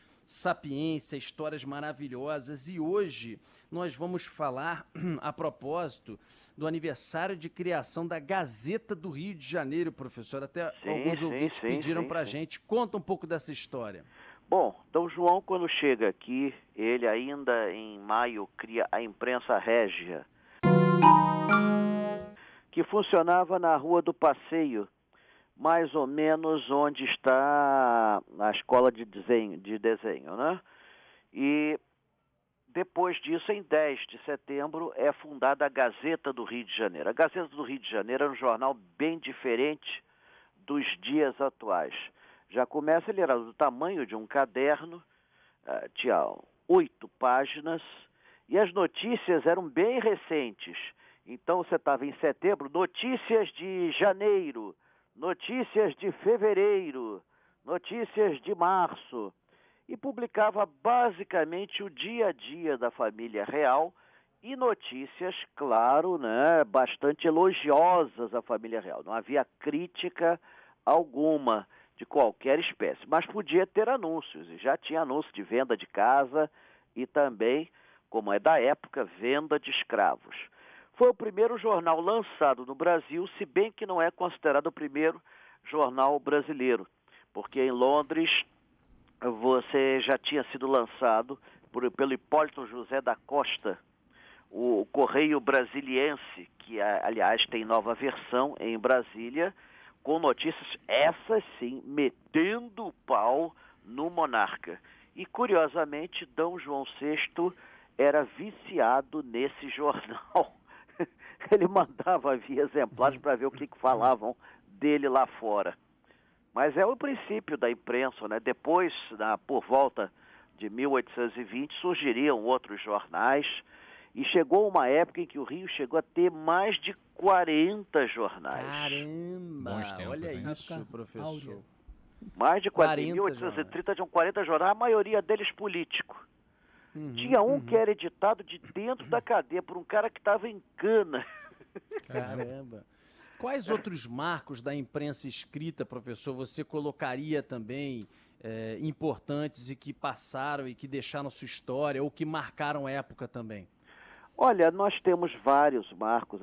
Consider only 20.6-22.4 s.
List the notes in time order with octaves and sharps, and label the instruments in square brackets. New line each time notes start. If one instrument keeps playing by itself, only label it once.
[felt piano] D#3 F#3 B4 [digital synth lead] F4
[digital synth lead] D#4 [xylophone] G#5 A#5 B5
[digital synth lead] G#3 [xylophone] D6 F6 D7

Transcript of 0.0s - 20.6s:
sapiência, histórias maravilhosas. E hoje nós vamos falar, a propósito, do aniversário de criação da Gazeta do Rio de Janeiro, professor. Até Sim, alguns sim, ouvintes sim, pediram pra sim. gente. Conta um pouco dessa história. Bom, Dom João, quando chega aqui, ele ainda em maio cria a imprensa régia,